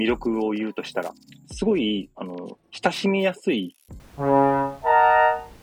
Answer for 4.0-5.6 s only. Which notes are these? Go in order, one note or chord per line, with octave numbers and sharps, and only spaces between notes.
C#3
A#4 D#5 F#5 A5 A#5